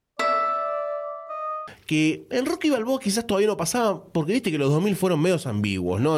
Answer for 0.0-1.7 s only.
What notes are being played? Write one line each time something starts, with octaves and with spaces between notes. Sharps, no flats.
D5 E5
D#5